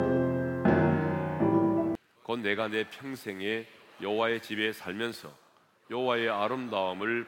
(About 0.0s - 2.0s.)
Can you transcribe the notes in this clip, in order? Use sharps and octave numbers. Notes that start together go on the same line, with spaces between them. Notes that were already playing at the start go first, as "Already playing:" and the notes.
Already playing: F2 C3 F3 G#3 C5
F#2 D#3 F#3
A2 E3 G3 D5
E5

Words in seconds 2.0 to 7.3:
곧 내가 내 평생에 여호와의 집에 살면서 여호와의 아름다움을